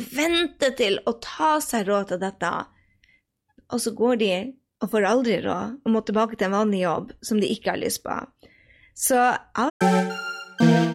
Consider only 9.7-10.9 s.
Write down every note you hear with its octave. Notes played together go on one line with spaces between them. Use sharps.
F#3 A4 G5
F6
E3 A#3 G6